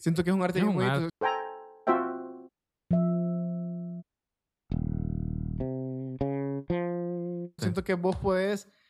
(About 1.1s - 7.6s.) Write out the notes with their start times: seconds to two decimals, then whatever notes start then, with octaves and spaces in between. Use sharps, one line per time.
1.21 A4 C5 G5 G#5 A#5
1.87 C4 F4 F#4 C5 E5 G5
2.91 F3 E5
4.72 D#1
5.60 C3
6.21 C#3
6.70 F3